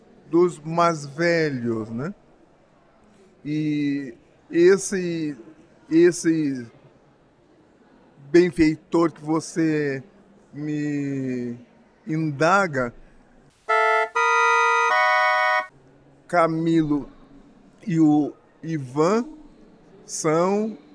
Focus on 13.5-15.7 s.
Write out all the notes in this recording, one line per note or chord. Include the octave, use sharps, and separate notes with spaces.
A4 E5 F5
A#4 B5 D#6
D#5 F#5 B5 C#6